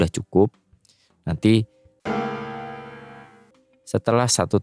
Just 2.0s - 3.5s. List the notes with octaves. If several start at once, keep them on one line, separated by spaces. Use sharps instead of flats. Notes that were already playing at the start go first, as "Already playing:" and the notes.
C#2 A2 A#3 G#4 A4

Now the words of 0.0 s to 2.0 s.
udah cukup. Nanti